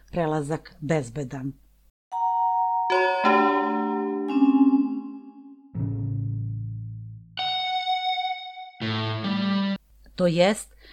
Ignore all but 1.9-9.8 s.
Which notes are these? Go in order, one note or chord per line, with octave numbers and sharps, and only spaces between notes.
F#5 A#5
F#4 C#5 C6
A3 D4 G4
C4 C#4 G#5
A1 C#3
F#5
A2
G3